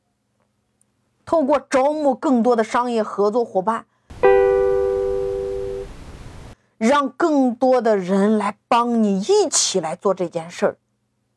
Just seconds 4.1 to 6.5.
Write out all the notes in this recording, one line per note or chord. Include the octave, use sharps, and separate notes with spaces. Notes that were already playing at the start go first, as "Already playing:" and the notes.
G4 B4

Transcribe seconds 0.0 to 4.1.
透过招募更多的商业合作伙伴，